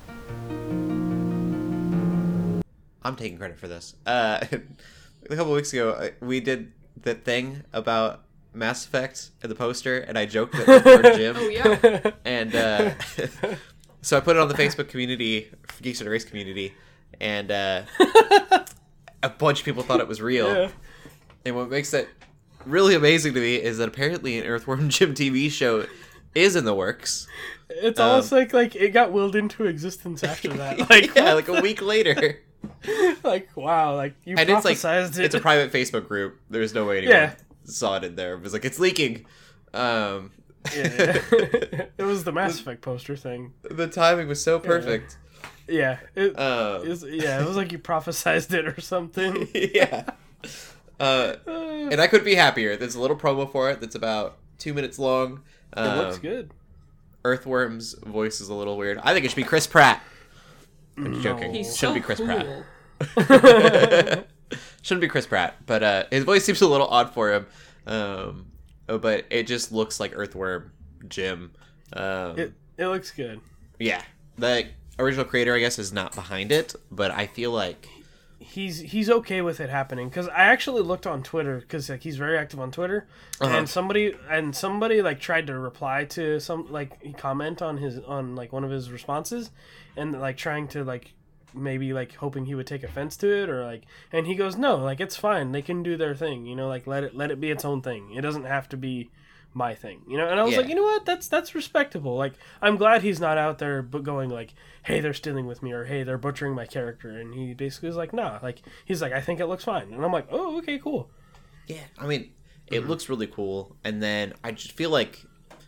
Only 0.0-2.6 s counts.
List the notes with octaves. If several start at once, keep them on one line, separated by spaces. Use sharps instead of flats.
A#3
A#2
D#4
F3
A#3
A#2
D#4
F3
F3
A1
A#3
G#2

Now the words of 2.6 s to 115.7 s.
I'm taking credit for this. Uh, a couple weeks ago, uh, we did the thing about Mass Effect and the poster, and I joked that it was Jim. Oh yeah. and uh, so I put it on the Facebook community, Geeks Under Grace community, and uh, a bunch of people thought it was real. yeah And what makes that really amazing to me is that apparently an Earthworm Jim TV show is in the works. it's Um, almost like like it got willed into existence after that like yeah, like a week later. like wow like you And it's like prophesized it it's a private Facebook group. There's no way anyone Yeah. saw it in there. It was like it's leaking. Um, yeah. it was the Mass Effect poster thing. the timing was so perfect. Yeah, it, Um, it was, yeah, it was like you prophesized it or something. yeah. Uh, and I could be happier. There's a little promo for it that's about two minutes long. It looks Um, good. Earthworm's voice is a little weird. I think it should be Chris Pratt. I'm just joking. He's Shouldn't so be Chris cool. Pratt. Shouldn't be Chris Pratt, but uh, his voice seems a little odd for him. Um, oh, but it just looks like Earthworm Jim. Um, It it looks good. yeah, the original creator, I guess, is not behind it, but I feel like He's he's okay with it happening. Because I actually looked on Twitter because like he's very active on Twitter, Uh-huh. and somebody and somebody like tried to reply to some like he comment on his on like one of his responses, and like trying to like maybe like hoping he would take offense to it or like and he goes no like it's fine. They can do their thing you know like let it let it be its own thing. It doesn't have to be my thing, you know. And I was Yeah. like, you know what, that's that's respectable. Like, I'm glad he's not out there but going like, hey, they're stealing with me, or hey, they're butchering my character. And he basically was like, nah, like he's like, I think it looks fine, and I'm like, oh, okay, cool. Yeah, I mean, it looks really cool, and then I just feel like